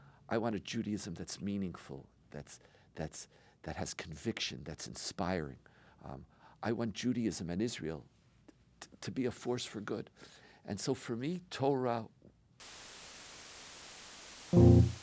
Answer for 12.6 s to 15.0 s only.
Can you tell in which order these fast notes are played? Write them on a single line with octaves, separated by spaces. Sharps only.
F3 A#2 F2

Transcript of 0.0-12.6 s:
I want a Judaism that's meaningful, that's, that's, that has conviction, that's inspiring. Um, I want Judaism and Israel t- to be a force for good. And so for me, Torah,